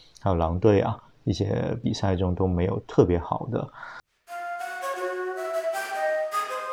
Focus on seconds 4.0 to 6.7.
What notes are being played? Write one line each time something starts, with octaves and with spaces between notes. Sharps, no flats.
F5
F#5
C#5
F#4
E5
E5
G5
D#5
D#6
C5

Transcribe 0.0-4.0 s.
还有狼队啊一些比赛中都没有特别好的